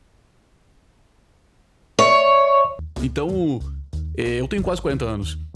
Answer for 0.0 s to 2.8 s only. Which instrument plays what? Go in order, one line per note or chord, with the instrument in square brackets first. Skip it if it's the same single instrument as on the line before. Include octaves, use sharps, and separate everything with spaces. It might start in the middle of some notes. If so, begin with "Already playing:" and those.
[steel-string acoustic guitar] C#5 [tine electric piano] D5 E5 C#6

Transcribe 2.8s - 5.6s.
Então, é, eu tenho quase 40 anos.